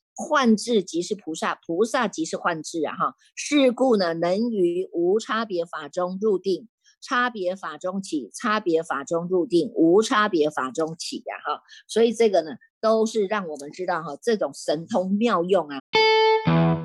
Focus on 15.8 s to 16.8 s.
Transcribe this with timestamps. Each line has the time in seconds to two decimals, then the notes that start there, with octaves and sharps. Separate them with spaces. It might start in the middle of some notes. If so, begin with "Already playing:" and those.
15.95 A4
16.47 E2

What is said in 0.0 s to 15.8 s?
幻智即是菩萨，菩萨即是幻智啊！哈，是故呢，能于无差别法中入定，差别法中起，差别法中入定，无差别法中起呀！哈，所以这个呢，都是让我们知道哈，这种神通妙用啊！